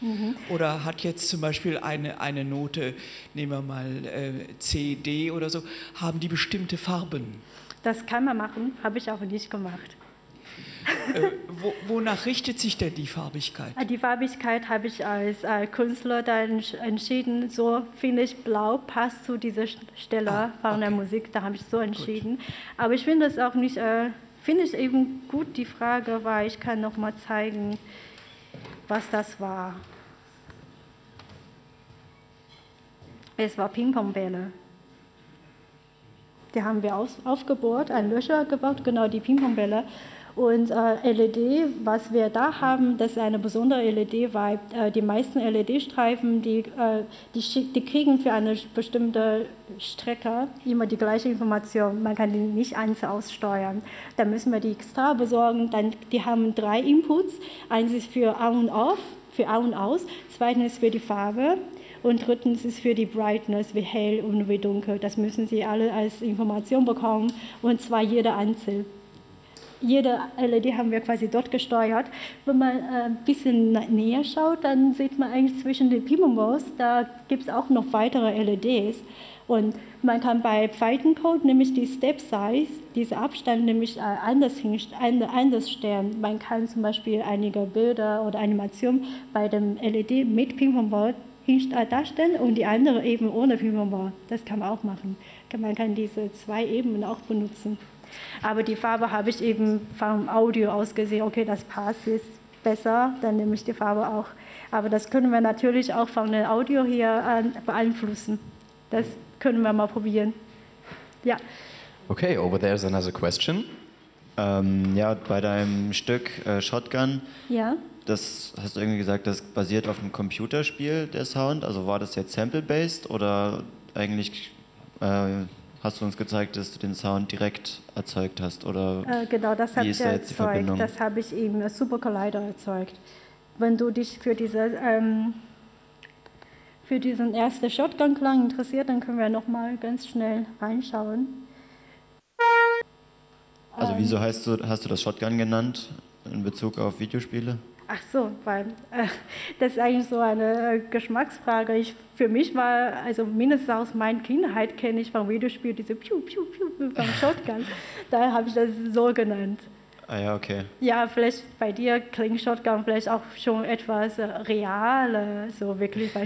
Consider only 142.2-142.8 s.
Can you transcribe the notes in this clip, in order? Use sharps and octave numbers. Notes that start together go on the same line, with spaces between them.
A#4